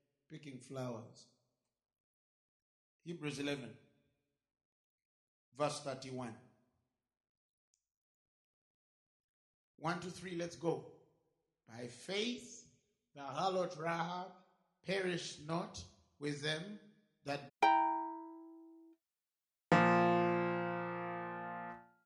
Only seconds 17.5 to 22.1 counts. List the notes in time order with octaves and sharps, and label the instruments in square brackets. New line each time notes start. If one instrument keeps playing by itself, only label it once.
[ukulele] E4 G5 A#5
[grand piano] A#2 F3